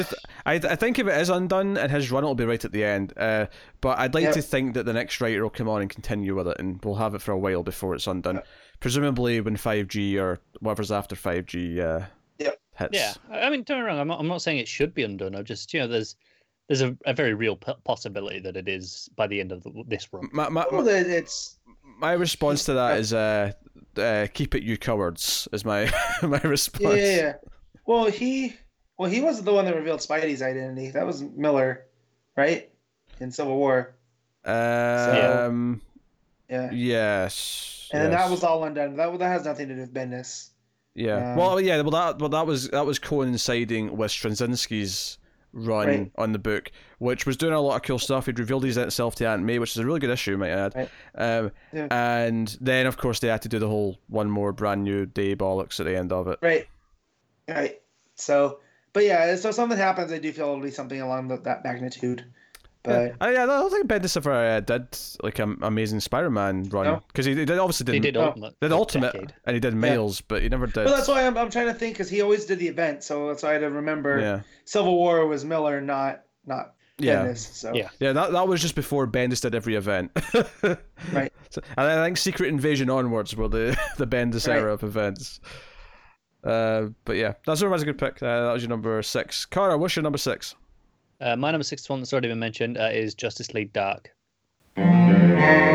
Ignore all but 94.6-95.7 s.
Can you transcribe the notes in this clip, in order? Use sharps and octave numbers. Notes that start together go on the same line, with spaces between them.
G2 F3
A#2
G2
F2
F2 D#3